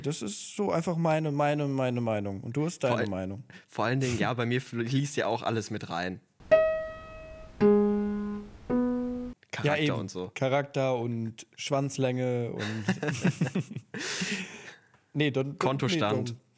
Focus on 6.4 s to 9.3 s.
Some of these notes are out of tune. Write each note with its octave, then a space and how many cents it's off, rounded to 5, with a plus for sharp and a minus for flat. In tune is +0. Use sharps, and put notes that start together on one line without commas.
D#5 +35
G#3 -10
B3 +0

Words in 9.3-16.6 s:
Charakter und so. Charakter und Schwanzlänge und. nee, dann. Kontostand.